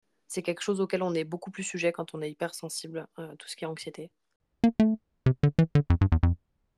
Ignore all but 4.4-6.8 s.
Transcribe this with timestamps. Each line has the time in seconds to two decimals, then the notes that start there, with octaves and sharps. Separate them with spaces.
4.64 A#3
4.80 A3
5.26 C3
5.43 D3
5.59 E3
5.75 D3
5.90 F2
6.01 G2
6.12 E2
6.23 F2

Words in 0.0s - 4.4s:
C'est quelque chose auquel on est beaucoup plus sujet quand on est hypersensible, tout ce qui est anxiété.